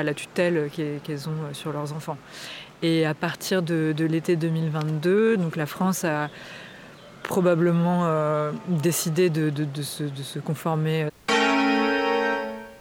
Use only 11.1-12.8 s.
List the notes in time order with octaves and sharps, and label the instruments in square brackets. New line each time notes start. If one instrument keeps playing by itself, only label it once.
[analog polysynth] A3 C#4 A#4 G5 D#7